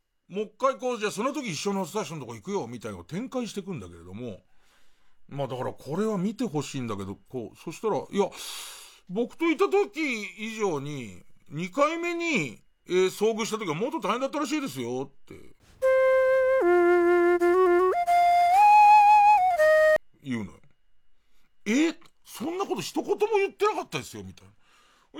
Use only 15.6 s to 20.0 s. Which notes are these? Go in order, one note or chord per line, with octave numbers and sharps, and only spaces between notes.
C5
F4
F4
F#4
F4
F#4
F5
F5
G#5
F#5
F5
D#5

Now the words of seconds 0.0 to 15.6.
う一回こう、じゃあその時一緒のスタジオのとこ行くよ、みたいなのを展開していくんだけれども、まあだからこれは見てほしいんだけど、こう、そしたら、いや、僕といた時以上に、二回目に、えー、遭遇した時はもっと大変だったらしいですよ、って